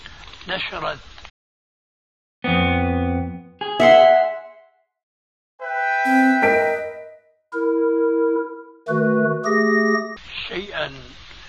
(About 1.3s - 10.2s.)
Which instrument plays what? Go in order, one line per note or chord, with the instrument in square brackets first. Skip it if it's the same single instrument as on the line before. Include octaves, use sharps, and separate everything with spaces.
[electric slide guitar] F2 B3
G#4
[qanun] E5 F#5 C6
[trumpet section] B4 E5 G5
[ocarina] C4
[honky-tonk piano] A#4 B6 D7 [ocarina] D#5
[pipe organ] E4 A#4
D#3 A3 F#4 B4
A3 G4 G#4 A#6